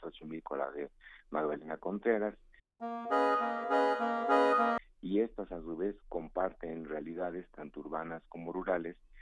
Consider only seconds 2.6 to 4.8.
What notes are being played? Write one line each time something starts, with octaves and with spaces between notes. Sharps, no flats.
A#3
C#4 G#4 B4 D#5
A#3
C#4 G#4 B4 D#5
A#3
C#4 G#4 B4 D#5
A#3